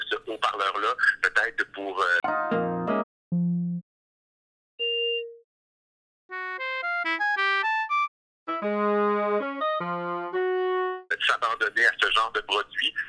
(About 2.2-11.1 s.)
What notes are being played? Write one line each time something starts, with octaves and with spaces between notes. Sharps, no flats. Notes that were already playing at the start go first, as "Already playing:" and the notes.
D#4 F4 F#5
F2 A#2 A#3
G#3 A#3 C#4 D#5 E5
F3
A#4 F7
F#4
C5
F5
E4
G#5
G4
A5
D6
E4
G#3
C#4
D#5
F3
F#4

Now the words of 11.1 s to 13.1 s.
s'abandonner à ce genre de produit.